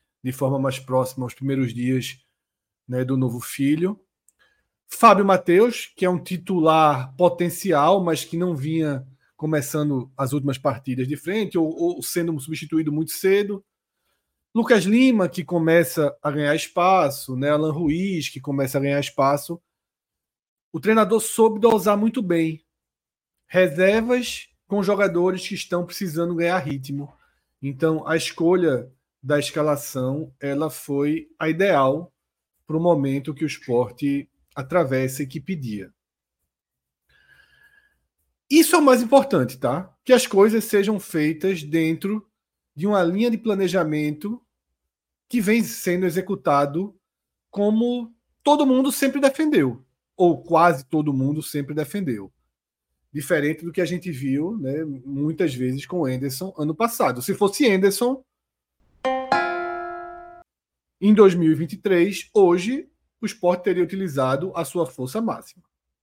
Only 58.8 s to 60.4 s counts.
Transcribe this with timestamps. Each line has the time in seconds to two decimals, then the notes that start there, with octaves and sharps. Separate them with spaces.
59.05 C4
59.32 E4 F4 G#5